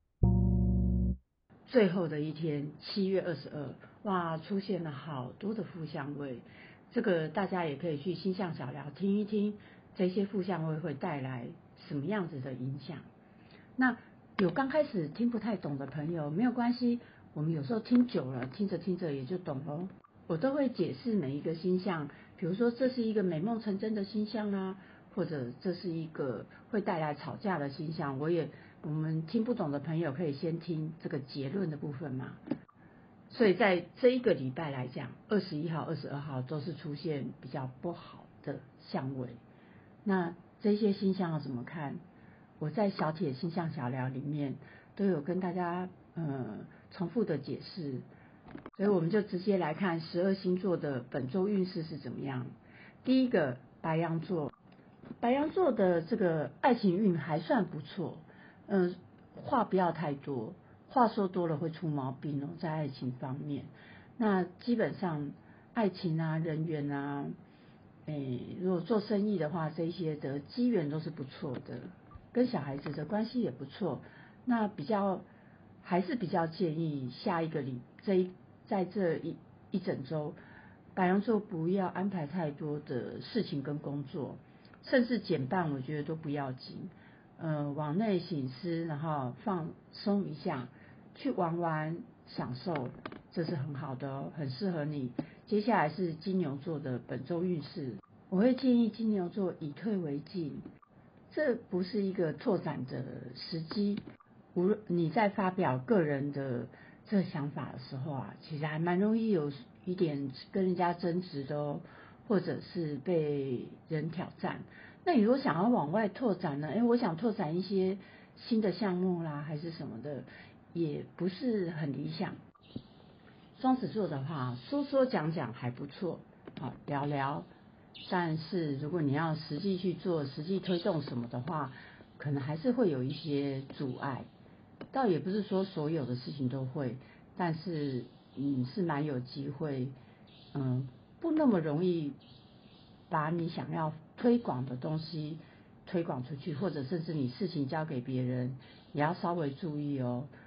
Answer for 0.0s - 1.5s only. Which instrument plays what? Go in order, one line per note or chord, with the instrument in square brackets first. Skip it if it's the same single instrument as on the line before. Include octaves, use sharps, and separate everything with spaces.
[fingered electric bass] C2 A#2 F#3